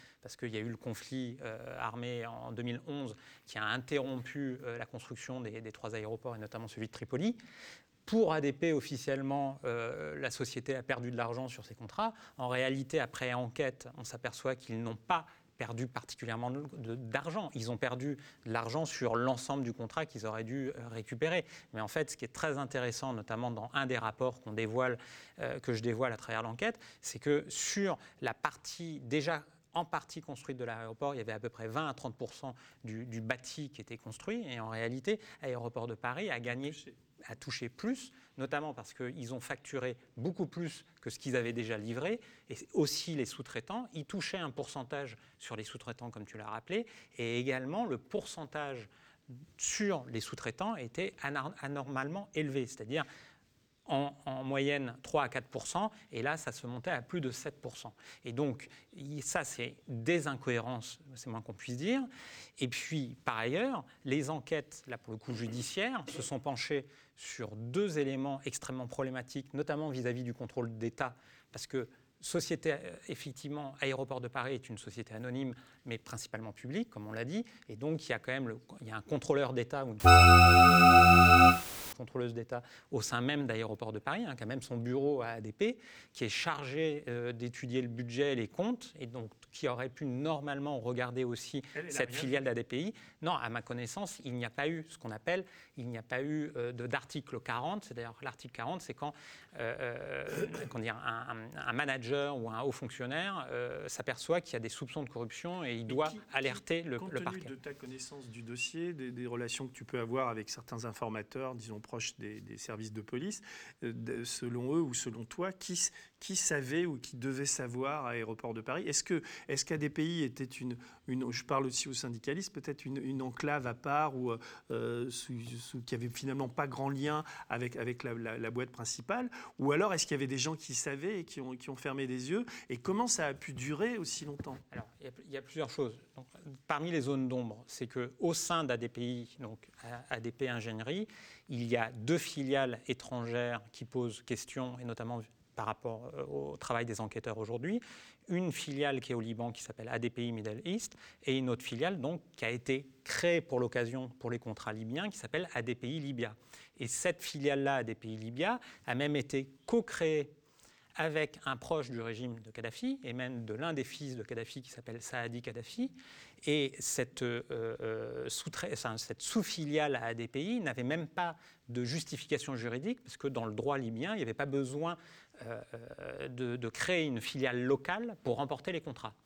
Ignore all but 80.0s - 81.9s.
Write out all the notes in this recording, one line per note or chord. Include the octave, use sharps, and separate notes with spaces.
F2 F#5 D#6 E6 E7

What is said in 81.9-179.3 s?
contrôleuse d'État au sein même d'Aéroport de Paris, hein, qui a même son bureau à ADP, qui est chargé euh, d'étudier le budget, les comptes, et donc qui aurait pu normalement regarder aussi cette filiale d'ADPI. Non, à ma connaissance, il n'y a pas eu ce qu'on appelle, il n'y a pas eu euh, d'article 40. C'est d'ailleurs l'article 40, c'est quand, un, un, manager ou un haut fonctionnaire s'aperçoit qu'il y a des soupçons de corruption et il doit alerter le, compte le parquet. de ta connaissance du dossier, des, relations que tu peux avoir avec certains informateurs, disons proches des, services de police, euh, selon eux ou selon toi, qui, qui savait ou qui devait savoir à Aéroport de Paris? Est-ce que est-ce qu'ADPI était une, une, je parle aussi aux syndicalistes, peut-être une, enclave à part ou euh, qui avait finalement pas grand lien avec, avec la, boîte principale? Ou alors est-ce qu'il y avait des gens qui savaient et qui ont, qui ont fermé des yeux? Et comment ça a pu durer aussi longtemps Alors, il y, a, plusieurs choses. Parmi les zones d'ombre, c'est qu'au sein d'ADPI, donc ADP Ingénierie, il y a deux filiales étrangères qui posent question, et notamment par rapport euh, au travail des enquêteurs aujourd'hui, une filiale qui est au Liban qui s'appelle ADPI Middle East et une autre filiale donc qui a été créée pour l'occasion pour les contrats libyens qui s'appelle ADPI Libya. Et cette filiale-là, ADPI Libya, a même été co-créée avec un proche du régime de Kadhafi et même de l'un des fils de Kadhafi qui s'appelle Saadi Kadhafi. Et cette, euh, euh, sous-filiale à ADPI n'avait même pas de justification juridique parce que dans le droit libyen, il n'y avait pas besoin euh, de, de, créer une filiale locale pour remporter les contrats.